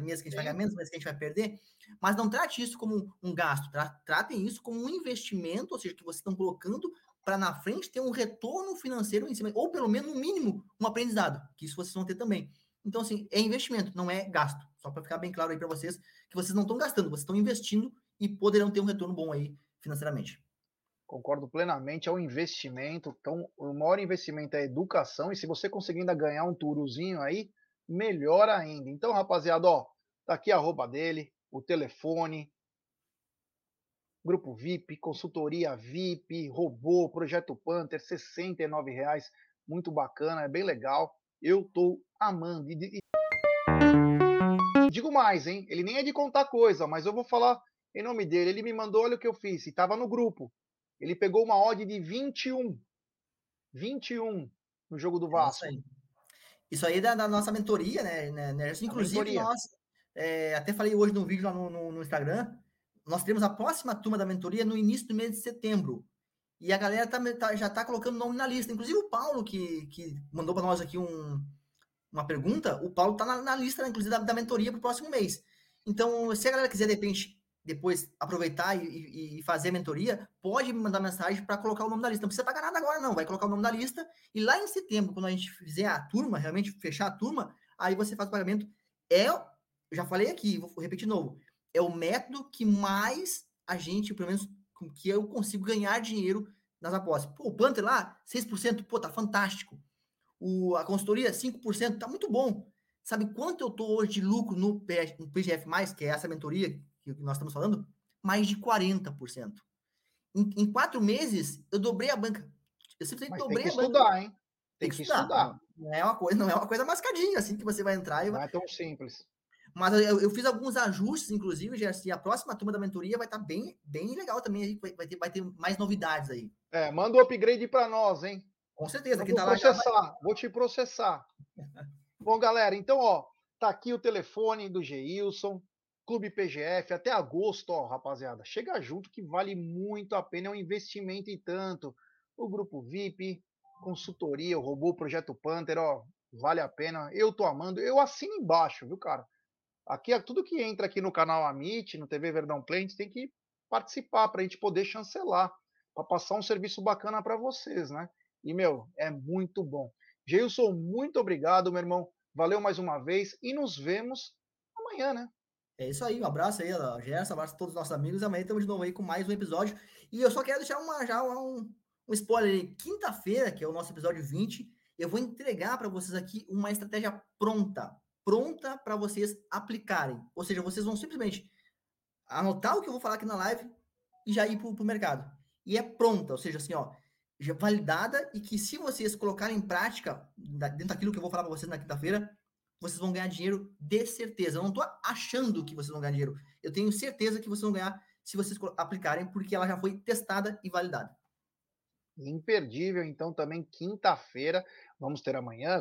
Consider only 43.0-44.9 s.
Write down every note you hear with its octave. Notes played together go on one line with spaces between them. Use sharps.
D#5
C7
D5
D#2
D4
D3
F#4
F#3
C#6
C#4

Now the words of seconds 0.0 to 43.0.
meses que a gente Sim. vai ganhar menos, meses que a gente vai perder, mas não trate isso como um gasto, tra tratem isso como um investimento, ou seja, que vocês estão colocando para na frente ter um retorno financeiro em cima, ou pelo menos, no mínimo, um aprendizado, que isso vocês vão ter também. Então, assim, é investimento, não é gasto. Só para ficar bem claro aí para vocês que vocês não estão gastando, vocês estão investindo e poderão ter um retorno bom aí financeiramente. Concordo plenamente, é um investimento. Então, o maior investimento é educação, e se você conseguir ainda ganhar um turozinho aí, melhor ainda. Então, rapaziada, ó, tá aqui a arroba dele, o telefone, grupo VIP, consultoria VIP, robô, projeto Panther, 69 reais, muito bacana, é bem legal. Eu tô amando. E,